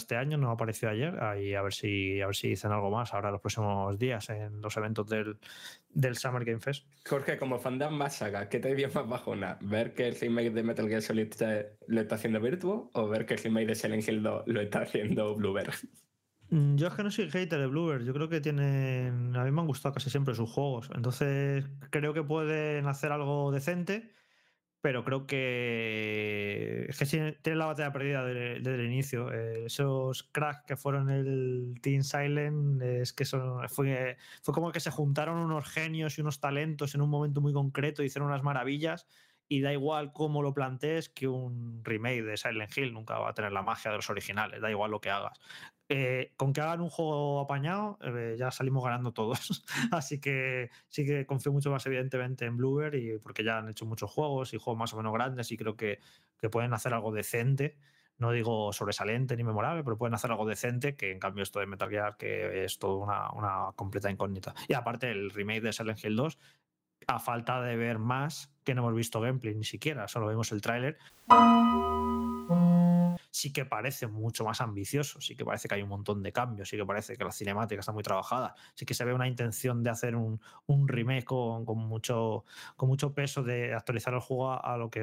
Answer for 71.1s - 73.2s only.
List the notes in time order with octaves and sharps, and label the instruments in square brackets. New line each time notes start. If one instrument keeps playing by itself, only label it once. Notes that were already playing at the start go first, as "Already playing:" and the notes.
[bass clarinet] A#3 [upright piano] B5 D#6
[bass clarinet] D#2
F3